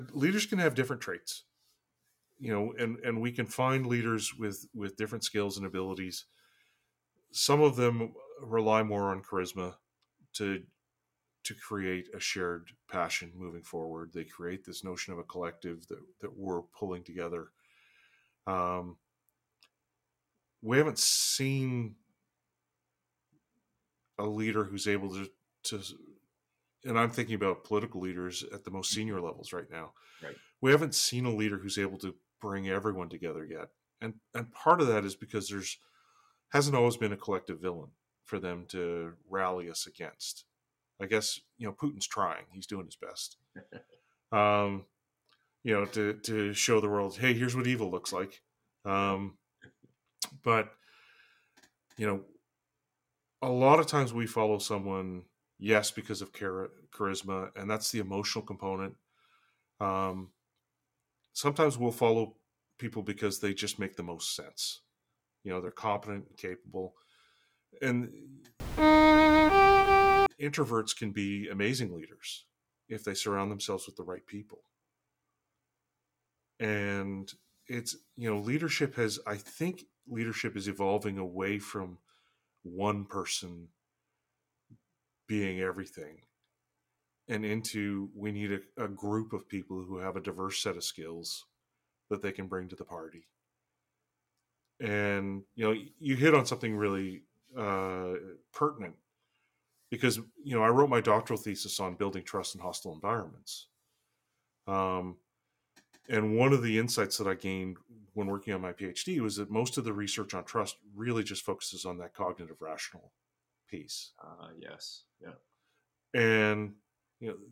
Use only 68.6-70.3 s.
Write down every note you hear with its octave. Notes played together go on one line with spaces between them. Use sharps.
D#4
G4
G4